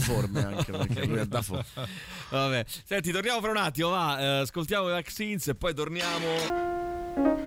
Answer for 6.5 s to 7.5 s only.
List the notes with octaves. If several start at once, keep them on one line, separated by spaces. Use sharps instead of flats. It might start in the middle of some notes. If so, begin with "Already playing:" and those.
Already playing: F4
C#4
D#4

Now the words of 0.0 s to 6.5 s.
Daforme anche, perché lui è Dafoe. Vabbè, senti, torniamo fra un attimo. Va, eh, ascoltiamo i Vaccines e poi torniamo